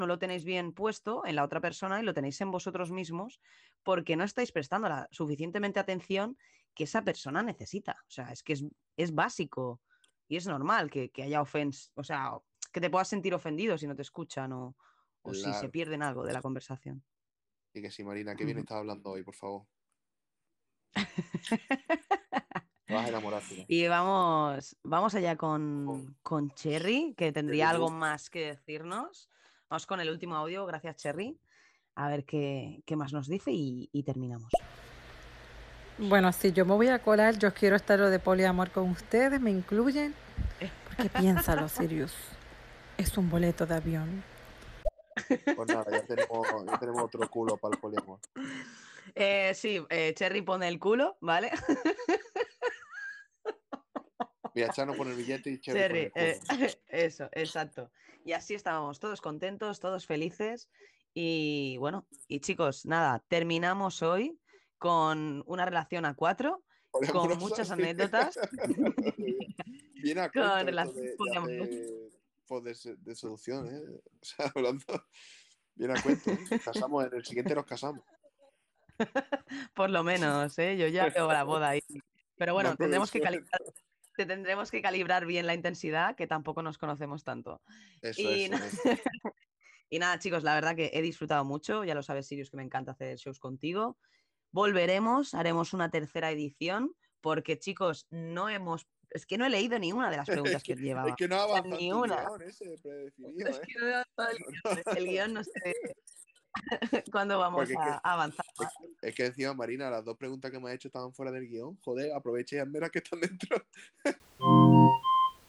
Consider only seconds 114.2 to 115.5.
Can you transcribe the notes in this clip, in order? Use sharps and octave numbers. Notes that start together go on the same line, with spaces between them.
C3 F3 A#3 D#4 C6
A#5
C6